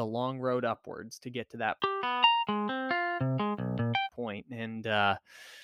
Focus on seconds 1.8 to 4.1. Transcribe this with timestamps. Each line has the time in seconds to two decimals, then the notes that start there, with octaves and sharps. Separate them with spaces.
1.84 G4
2.03 B3
2.24 A#5
2.49 G#3
2.69 C4
2.91 F4
3.21 C3
3.40 G#3
3.58 B1
3.79 A#2
3.95 G5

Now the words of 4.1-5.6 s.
point, and uh,